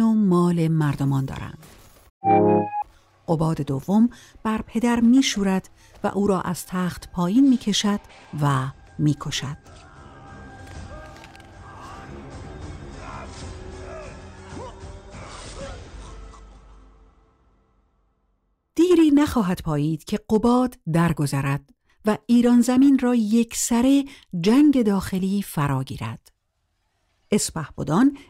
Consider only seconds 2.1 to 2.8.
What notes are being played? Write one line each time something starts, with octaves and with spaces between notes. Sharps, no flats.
G#2 F3 G#3 D#4 G5
G#5